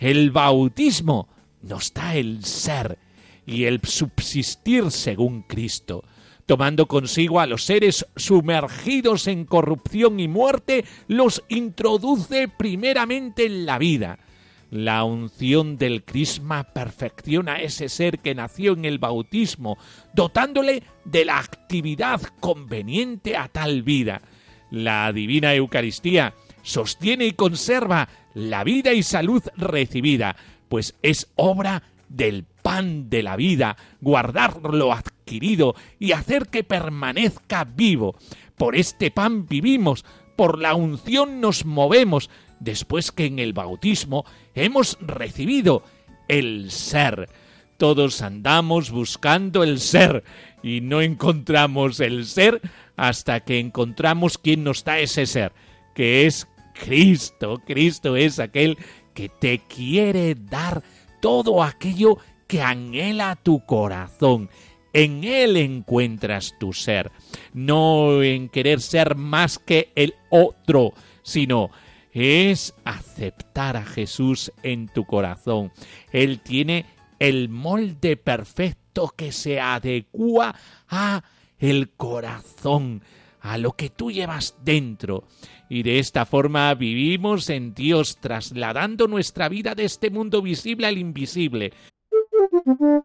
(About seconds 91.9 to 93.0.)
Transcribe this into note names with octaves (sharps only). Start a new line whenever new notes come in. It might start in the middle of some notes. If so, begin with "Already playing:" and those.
A4
A4
G4
F4
C4
D4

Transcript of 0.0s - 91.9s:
El bautismo nos da el ser y el subsistir según Cristo tomando consigo a los seres sumergidos en corrupción y muerte, los introduce primeramente en la vida. La unción del crisma perfecciona a ese ser que nació en el bautismo, dotándole de la actividad conveniente a tal vida. La divina Eucaristía sostiene y conserva la vida y salud recibida, pues es obra del pan de la vida, guardar lo adquirido y hacer que permanezca vivo. Por este pan vivimos, por la unción nos movemos, después que en el bautismo hemos recibido el ser. Todos andamos buscando el ser y no encontramos el ser hasta que encontramos quién nos da ese ser, que es Cristo. Cristo es aquel que te quiere dar todo aquello que anhela tu corazón. En Él encuentras tu ser, no en querer ser más que el otro, sino es aceptar a Jesús en tu corazón. Él tiene el molde perfecto que se adecua a el corazón, a lo que tú llevas dentro. Y de esta forma vivimos en Dios, trasladando nuestra vida de este mundo visible al invisible,